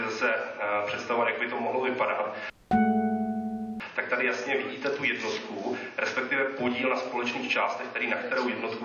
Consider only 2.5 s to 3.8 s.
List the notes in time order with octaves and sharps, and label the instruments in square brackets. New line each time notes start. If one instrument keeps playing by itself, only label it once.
[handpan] G#3 A3 F#5